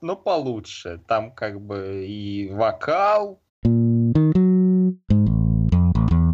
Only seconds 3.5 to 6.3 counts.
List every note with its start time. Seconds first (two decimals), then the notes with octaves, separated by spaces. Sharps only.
3.65 A#2
4.15 D#3
4.35 F#3
5.10 G#2
5.26 A1
5.72 F2
5.95 A1
6.11 E2